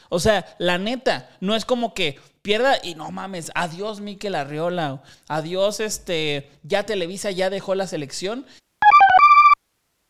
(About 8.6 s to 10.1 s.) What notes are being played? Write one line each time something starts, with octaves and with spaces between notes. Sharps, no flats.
G#5
D6
G5
F#5
D6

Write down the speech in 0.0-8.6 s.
O sea, la neta, no es como que pierda y no mames, adiós Miquel Arriola, adiós este, ya Televisa ya dejó la selección